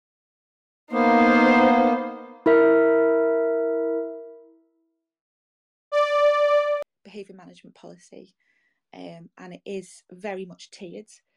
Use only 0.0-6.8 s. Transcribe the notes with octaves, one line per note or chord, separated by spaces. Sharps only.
A#3 B3 D#4 C5
E4 A#4 E5
D5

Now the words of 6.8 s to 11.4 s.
behaviour management policy, um, and it is very much tiered